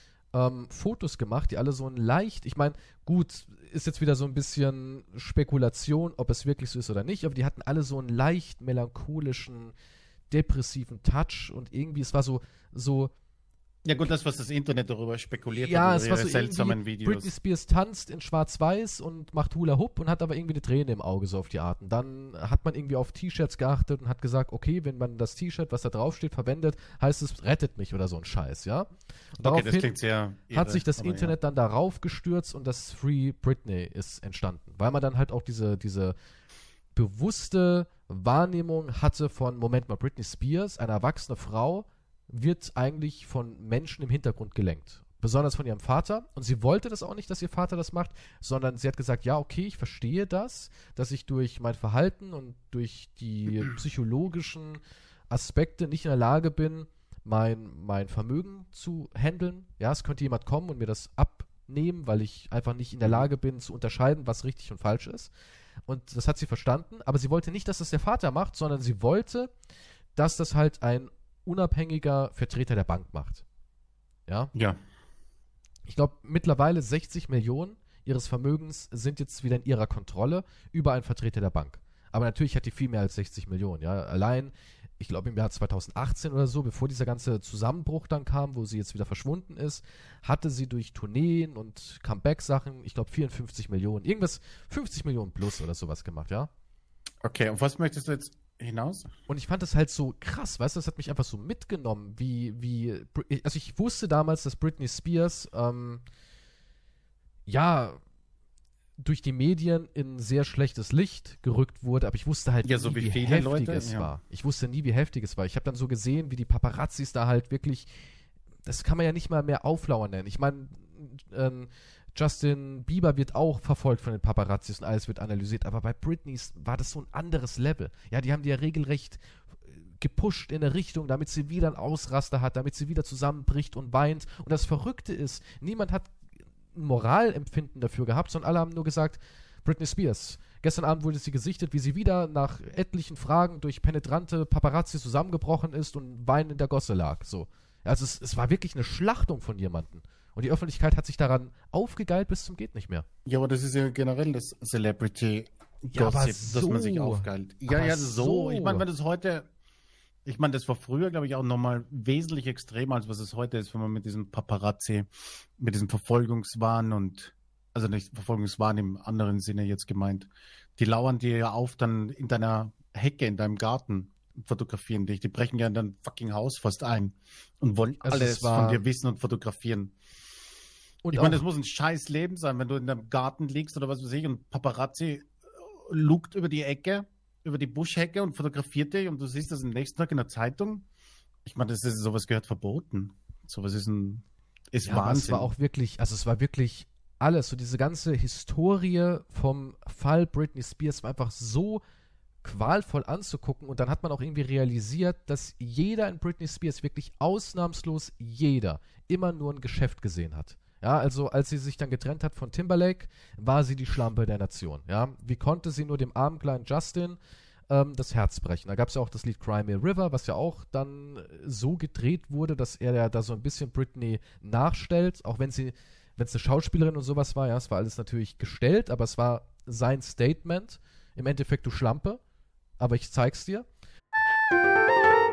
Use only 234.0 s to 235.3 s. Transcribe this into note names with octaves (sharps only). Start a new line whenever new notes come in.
A5
F4 G5
G4
A4
C5 A#5
G4
A4 A5
A#4
A#5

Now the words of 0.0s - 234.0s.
ähm, Fotos gemacht, die alle so ein leicht, ich meine, gut, ist jetzt wieder so ein bisschen Spekulation, ob es wirklich so ist oder nicht, aber die hatten alle so einen leicht melancholischen, depressiven Touch und irgendwie, es war so, so, Ja gut, das, was das Internet darüber spekuliert ja, hat, es über ihre so seltsamen Videos. Britney Spears tanzt in schwarz-weiß und macht Hula Hoop und hat aber irgendwie eine Träne im Auge, so auf die Art. Und dann hat man irgendwie auf T-Shirts geachtet und hat gesagt, okay, wenn man das T-Shirt, was da draufsteht, verwendet, heißt es, rettet mich oder so ein Scheiß, ja? Und okay, das klingt sehr hat irre, sich das Internet dann darauf gestürzt und das Free Britney ist entstanden, weil man dann halt auch diese, diese bewusste Wahrnehmung hatte von, Moment mal, Britney Spears, eine erwachsene Frau, wird eigentlich von Menschen im Hintergrund gelenkt. Besonders von ihrem Vater. Und sie wollte das auch nicht, dass ihr Vater das macht, sondern sie hat gesagt, ja, okay, ich verstehe das, dass ich durch mein Verhalten und durch die psychologischen Aspekte nicht in der Lage bin, mein, mein Vermögen zu handeln. Ja, es könnte jemand kommen und mir das abnehmen, weil ich einfach nicht in der Lage bin zu unterscheiden, was richtig und falsch ist. Und das hat sie verstanden, aber sie wollte nicht, dass das der Vater macht, sondern sie wollte, dass das halt ein unabhängiger Vertreter der Bank macht. Ja, Ja. ich glaube, mittlerweile 60 Millionen ihres Vermögens sind jetzt wieder in ihrer Kontrolle über einen Vertreter der Bank. Aber natürlich hat die viel mehr als 60 Millionen, ja. Allein, ich glaube im Jahr 2018 oder so, bevor dieser ganze Zusammenbruch dann kam, wo sie jetzt wieder verschwunden ist, hatte sie durch Tourneen und Comeback-Sachen, ich glaube 54 Millionen, irgendwas 50 Millionen plus oder sowas gemacht, ja. Okay, und was möchtest du jetzt hinaus? Und ich fand das halt so krass, weißt du, das hat mich einfach so mitgenommen, wie, wie, also ich wusste damals, dass Britney Spears, ähm, ja, durch die Medien in sehr schlechtes Licht gerückt wurde, aber ich wusste halt Ja, so wie viele heftig Leute, es ja. war. Ich wusste nie, wie heftig es war. Ich habe dann so gesehen, wie die Paparazzis da halt wirklich, das kann man ja nicht mal mehr Auflauern nennen. Ich meine, ähm, Justin Bieber wird auch verfolgt von den Paparazzis und alles wird analysiert, aber bei Britneys war das so ein anderes Level. Ja, die haben die ja regelrecht äh, gepusht in eine Richtung, damit sie wieder einen Ausraster hat, damit sie wieder zusammenbricht und weint. Und das Verrückte ist, niemand hat ein Moralempfinden dafür gehabt, sondern alle haben nur gesagt, Britney Spears. Gestern Abend wurde sie gesichtet, wie sie wieder nach etlichen Fragen durch penetrante Paparazzi zusammengebrochen ist und weinend in der Gosse lag. So. Also es, es war wirklich eine Schlachtung von jemandem. Und die Öffentlichkeit hat sich daran aufgegeilt bis zum geht nicht mehr. Ja, aber das ist ja generell das Celebrity Ja, Gossip, dass man sich so. aufgeilt. Ja, ja, so. so. Ich meine, wenn das heute, ich meine, das war früher, glaube ich, auch nochmal wesentlich extremer, als was es heute ist, wenn man mit diesem Paparazzi, mit diesem Verfolgungswahn und, also nicht Verfolgungswahn im anderen Sinne jetzt gemeint, die lauern dir ja auf dann in deiner Hecke, in deinem Garten fotografieren dich. Die brechen ja in dein fucking Haus fast ein und wollen Also alles es war- von dir wissen und fotografieren. Und Ich meine, das muss ein scheiß Leben sein, wenn du in deinem Garten liegst oder was weiß ich und Paparazzi äh, lugt über die Ecke, über die Buschhecke und fotografiert dich und du siehst das am nächsten Tag in der Zeitung. Ich meine, das ist, sowas gehört verboten. Sowas ist ein, ist ja, Wahnsinn. es war auch wirklich, also es war wirklich alles, so diese ganze Historie vom Fall Britney Spears war einfach so qualvoll anzugucken und dann hat man auch irgendwie realisiert, dass jeder in Britney Spears wirklich ausnahmslos jeder immer nur ein Geschäft gesehen hat. Ja, also als sie sich dann getrennt hat von Timberlake, war sie die Schlampe der Nation. Ja, wie konnte sie nur dem armen kleinen Justin ähm, das Herz brechen? Da gab es ja auch das Lied Cry Me River, was ja auch dann äh, so gedreht wurde, dass er ja da so ein bisschen Britney nachstellt, auch wenn sie, wenn es eine Schauspielerin und sowas war, ja, es war alles natürlich gestellt, aber es war sein Statement. Im Endeffekt, du Schlampe, aber ich zeig's dir.